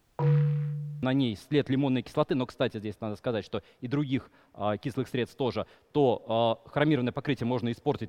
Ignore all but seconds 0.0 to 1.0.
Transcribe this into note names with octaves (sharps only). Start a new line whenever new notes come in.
D3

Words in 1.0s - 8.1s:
на ней след лимонной кислоты, но, кстати, здесь надо сказать, что и других а, кислых средств тоже, то хромированное покрытие можно испортить